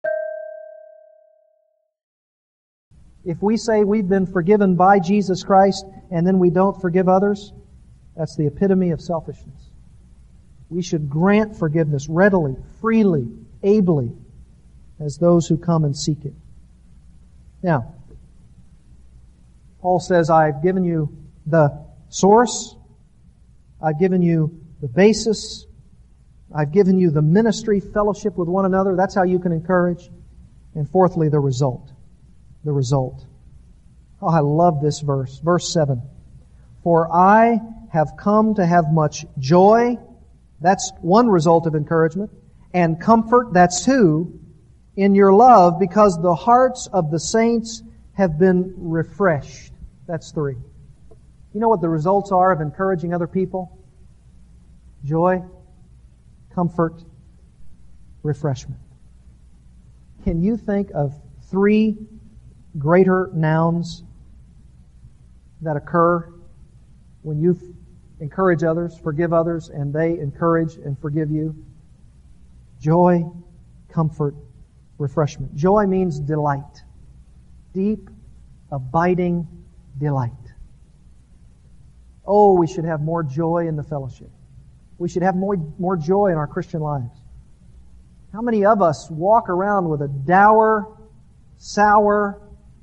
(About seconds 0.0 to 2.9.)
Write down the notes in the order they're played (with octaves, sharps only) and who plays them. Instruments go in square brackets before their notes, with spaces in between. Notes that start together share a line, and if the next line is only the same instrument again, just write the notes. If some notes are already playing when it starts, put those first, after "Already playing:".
[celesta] D#5 E5 G6